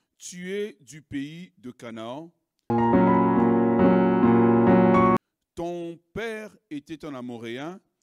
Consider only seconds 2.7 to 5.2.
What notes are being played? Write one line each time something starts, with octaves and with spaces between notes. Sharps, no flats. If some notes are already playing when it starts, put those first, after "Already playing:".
Already playing: A#2 G#5
A#5
F#3 C#4
B5
A#2
F#3 C#4
A#2
F#3 C#4
C#6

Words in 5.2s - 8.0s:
ton père était un Amoréen